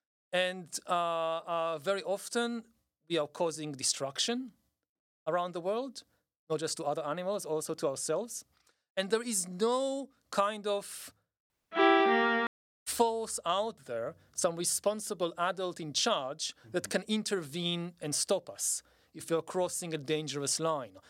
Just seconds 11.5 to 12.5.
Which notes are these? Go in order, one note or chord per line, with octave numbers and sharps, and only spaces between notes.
E4 G4
A#3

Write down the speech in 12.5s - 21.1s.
force out there, some responsible adult in charge that can intervene and stop us if we are crossing a dangerous line,